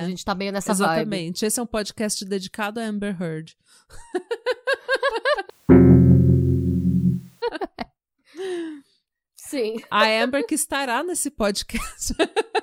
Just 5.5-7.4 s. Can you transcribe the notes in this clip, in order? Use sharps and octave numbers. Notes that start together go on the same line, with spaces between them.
F2 C3 F3 F#3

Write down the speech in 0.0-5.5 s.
É, a gente tá meio nessa vibe. exatamente. Esse é um podcast dedicado a Amber Heard.